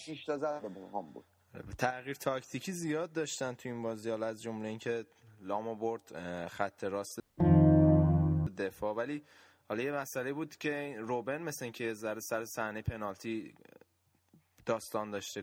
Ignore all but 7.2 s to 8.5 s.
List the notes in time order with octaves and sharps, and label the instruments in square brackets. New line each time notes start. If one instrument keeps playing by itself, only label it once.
[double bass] F2 [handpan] D#3 [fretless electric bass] F3 [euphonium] D#4